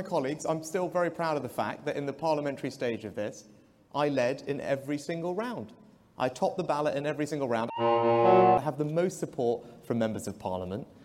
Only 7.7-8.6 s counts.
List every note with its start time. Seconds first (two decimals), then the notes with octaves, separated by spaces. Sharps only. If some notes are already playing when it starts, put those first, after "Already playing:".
Already playing: A#5
7.79 A#2
8.01 A#2
8.14 G#5
8.23 F#3 A5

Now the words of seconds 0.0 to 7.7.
colleagues. I'm still very proud of the fact that in the parliamentary stage of this, I led in every single round. I topped the ballot in every single round.